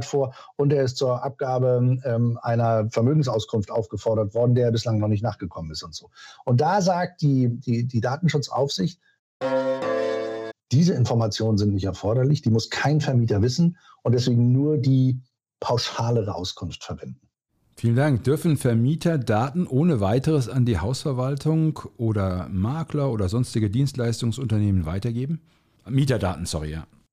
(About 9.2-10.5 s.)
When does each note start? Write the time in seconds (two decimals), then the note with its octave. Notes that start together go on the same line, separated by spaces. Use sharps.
9.41 C3 C4
9.82 A2 C4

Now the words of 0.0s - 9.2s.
vor und er ist zur Abgabe ähm, einer Vermögensauskunft aufgefordert worden, der bislang noch nicht nachgekommen ist und so. Und da sagt die, die, die Datenschutzaufsicht,